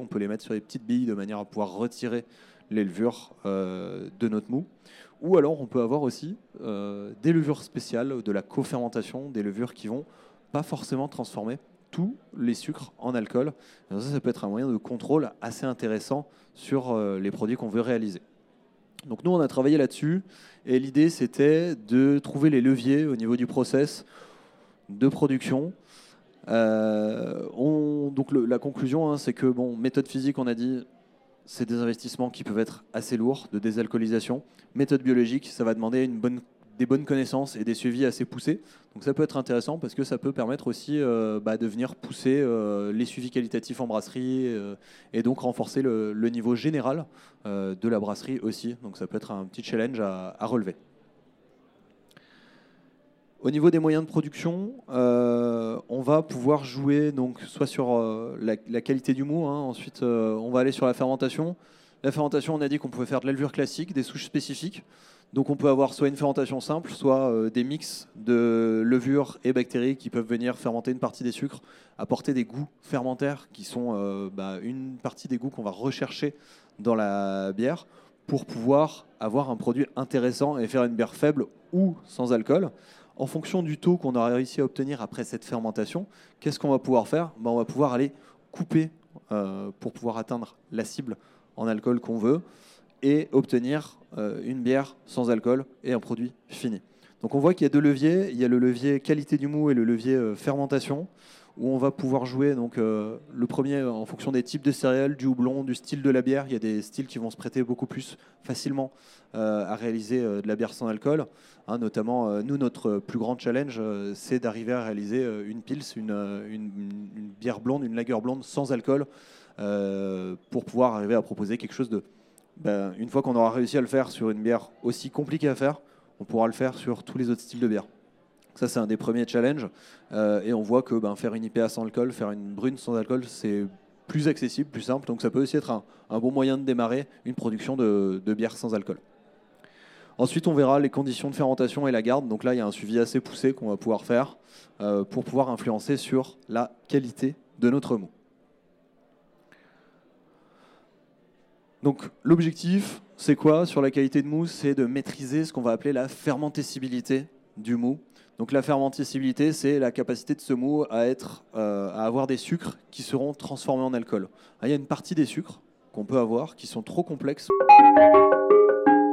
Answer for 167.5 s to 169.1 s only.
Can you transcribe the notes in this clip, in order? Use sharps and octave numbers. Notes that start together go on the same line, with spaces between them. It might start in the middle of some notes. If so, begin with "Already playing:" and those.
Already playing: G4
C5
G#5
D4
D4 D#5
G4
C5
G#4
C5
D4